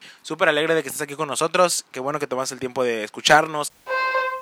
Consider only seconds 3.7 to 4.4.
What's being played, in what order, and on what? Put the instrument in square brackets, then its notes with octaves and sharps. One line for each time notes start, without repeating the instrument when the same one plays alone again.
[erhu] C5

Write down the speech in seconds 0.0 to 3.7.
Súper alegre de que estés aquí con nosotros. Qué bueno que tomas el tiempo de escucharnos.